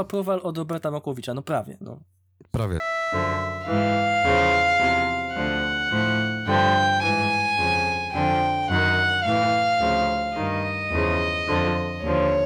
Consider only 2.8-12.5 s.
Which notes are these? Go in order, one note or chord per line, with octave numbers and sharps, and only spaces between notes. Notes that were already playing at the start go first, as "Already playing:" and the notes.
Already playing: E5
F#2 D3 F3
G#2 E3 F5
E2 C#3 F3
E2 C3 F3
D2 D3 F3 F#5
A2 F3
G2 D3 F3 G5
G#2 E3 G#5
F2 C#3 F3
F2 D3 F3 G5
F#2 D#3 F#5
A2 E3 F5
D2 C#3 F3
G2 D#3 D#5
E2 C#3 F3
F2 D3 F3
D#2 D3 F3 C#5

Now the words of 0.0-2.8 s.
approval od Roberta Makłowicza, no prawie. No. Prawie,